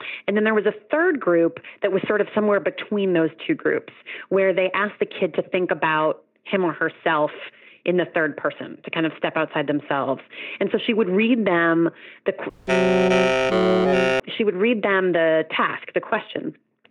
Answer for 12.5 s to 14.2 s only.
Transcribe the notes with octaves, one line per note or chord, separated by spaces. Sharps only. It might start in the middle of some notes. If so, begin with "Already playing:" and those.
C3 F#3
C3
A2 F#3
C#3
C3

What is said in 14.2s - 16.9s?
she would read them the task, the question